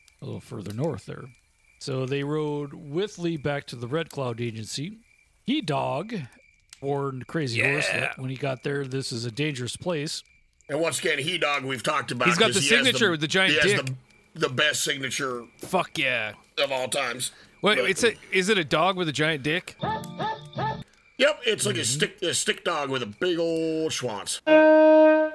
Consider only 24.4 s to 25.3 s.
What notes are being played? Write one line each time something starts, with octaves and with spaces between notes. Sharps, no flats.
D#4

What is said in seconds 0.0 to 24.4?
a little further north there. So they rode with Lee back to the Red Cloud Agency. He dog warned Crazy Horse that when he got there, this is a dangerous place. And once again, he dog we've talked about. He's got the he has signature with the giant he has dick. The, the best signature Fuck yeah. of all times. Wait, But- it's a is it a dog with a giant dick? Yep, it's like a Mm-hmm. stick a stick dog with a big old schwanz.